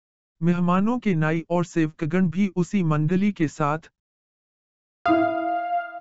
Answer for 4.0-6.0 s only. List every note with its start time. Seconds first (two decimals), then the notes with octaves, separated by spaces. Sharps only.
5.06 E4 F5 D#6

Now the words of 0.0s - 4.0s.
मेहमानों के नाई और सेवकगण भी उसी मंडली के साथ,